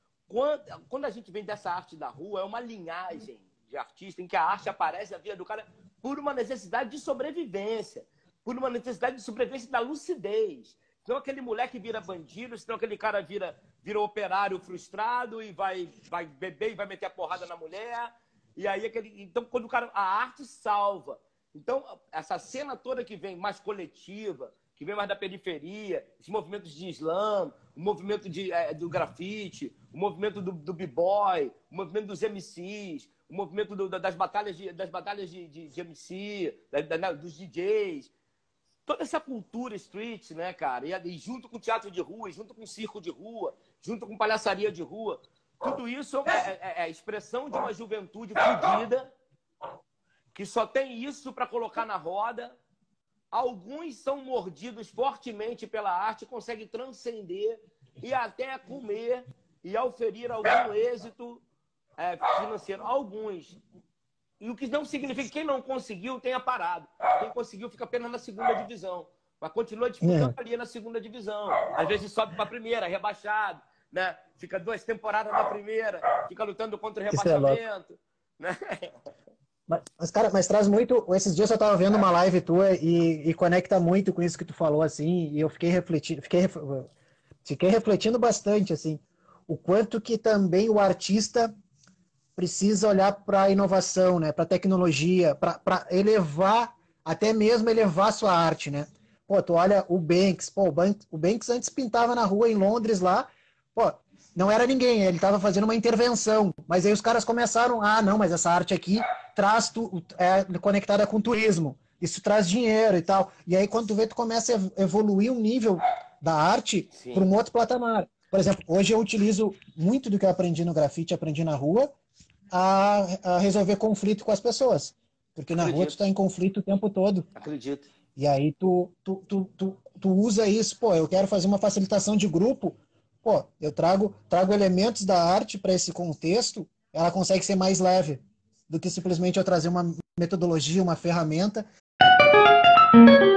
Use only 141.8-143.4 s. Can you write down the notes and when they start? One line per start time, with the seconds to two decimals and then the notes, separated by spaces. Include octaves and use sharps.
142.01 F#5
142.20 D5
142.34 G#4
142.45 F5
142.64 F5
142.77 E6
142.94 A#3
143.07 C#5
143.21 G4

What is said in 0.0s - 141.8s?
Quando, quando a gente vem dessa arte da rua, é uma linhagem de artista em que a arte aparece na vida do cara por uma necessidade de sobrevivência, por uma necessidade de sobrevivência da lucidez. Senão aquele moleque vira bandido, senão aquele cara vira, vira operário frustrado e vai, vai beber e vai meter a porrada na mulher. E aí aquele. Então, quando o cara. A arte salva. Então, essa cena toda que vem mais coletiva, que vem mais da periferia, esses movimentos de slam, o movimento de, é, do grafite, o movimento do, do b-boy, o movimento dos MCs, o movimento do, das batalhas de, das batalhas de, de, de MC, da, da, dos DJs, toda essa cultura street, né, cara? E, junto com teatro de rua, junto com circo de rua, junto com palhaçaria de rua, tudo isso é, é, é a expressão de uma juventude fodida que só tem isso para colocar na roda. Alguns são mordidos fortemente pela arte, conseguem transcender e até comer e auferir algum êxito é, financeiro. Alguns e o que não significa que quem não conseguiu tenha parado. Quem conseguiu fica apenas na segunda divisão. Mas continua disputando é. ali na segunda divisão. Às vezes sobe para a primeira, rebaixado. Né? Fica duas temporadas na primeira, fica lutando contra o é rebaixamento. É né? Mas, mas, cara, mas traz muito. Esses dias eu estava vendo uma live tua e, e, conecta muito com isso que tu falou, assim, e eu fiquei refletindo, fiquei, fiquei refletindo bastante, assim, o quanto que também o artista precisa olhar para a inovação, né, para a tecnologia, para elevar, até mesmo elevar a sua arte, né? Pô, tu olha o Banks, pô, o Banks, o Banks antes pintava na rua em Londres lá, pô, não era ninguém, ele estava fazendo uma intervenção, mas aí os caras começaram, ah, não, mas essa arte aqui traz tu, é conectada com turismo, isso traz dinheiro e tal, e aí quando tu vê, tu começa a evoluir um nível da arte para um outro patamar. Por exemplo, hoje eu utilizo muito do que eu aprendi no grafite, aprendi na rua, a, a resolver conflito com as pessoas. Porque na Acredito. rua tu está em conflito o tempo todo. Acredito. E aí tu, tu, tu, tu, tu usa isso, pô, eu quero fazer uma facilitação de grupo, pô, eu trago, trago elementos da arte para esse contexto, ela consegue ser mais leve do que simplesmente eu trazer uma metodologia, uma ferramenta